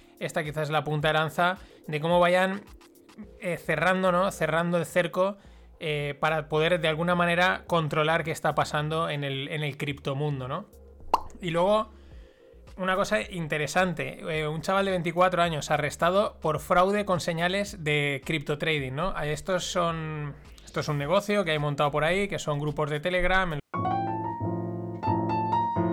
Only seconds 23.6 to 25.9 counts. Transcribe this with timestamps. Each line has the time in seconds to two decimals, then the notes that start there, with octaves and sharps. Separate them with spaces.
23.74 A1 A2 F3 C#6
23.85 F#5
23.91 G5
24.07 A5
24.24 A#5
24.40 A1 A2 F3
25.03 A5
25.07 A1 A2 F3 A#5
25.29 A5
25.52 A#5
25.76 A2 F3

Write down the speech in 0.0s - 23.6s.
Esta quizás es la punta de lanza de cómo vayan eh, cerrando, ¿no? Cerrando el cerco eh, para poder de alguna manera controlar qué está pasando en el, en el criptomundo, ¿no? Y luego, una cosa interesante, eh, un chaval de 24 años arrestado por fraude con señales de cripto trading, ¿no? Estos son esto es un negocio que hay montado por ahí, que son grupos de Telegram en